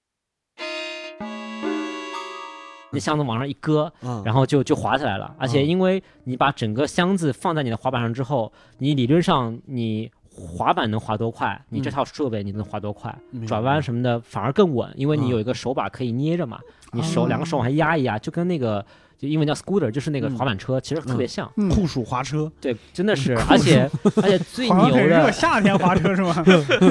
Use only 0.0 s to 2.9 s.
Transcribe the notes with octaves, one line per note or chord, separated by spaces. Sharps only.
D#4 F4
A3 E4 C#5
D#4 F#4 G4
A#5 D6 D#6